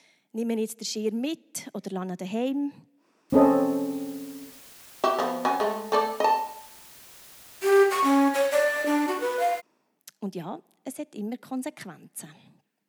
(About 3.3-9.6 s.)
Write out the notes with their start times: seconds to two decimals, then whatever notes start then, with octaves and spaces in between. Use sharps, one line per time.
3.32 C4 C#4 A4 D#5
5.04 F#4 G4 E5
5.19 F3 B3
5.45 F#3 C#4 G#5
5.60 G#3 A3
5.92 A3 A4 D5
6.20 D#5 A5
7.63 G4
7.91 C#6
8.04 C#4
8.34 C#5
8.52 D5
8.86 D4
9.08 F#4
9.21 B4
9.39 F5